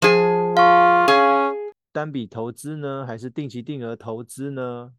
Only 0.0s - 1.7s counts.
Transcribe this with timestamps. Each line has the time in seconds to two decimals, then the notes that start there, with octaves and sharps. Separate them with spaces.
0.02 F3 G#4
0.57 F4 F5 C#6
1.08 C#4 G#4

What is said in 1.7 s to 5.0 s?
单笔投资呢，还是定期定额投资呢？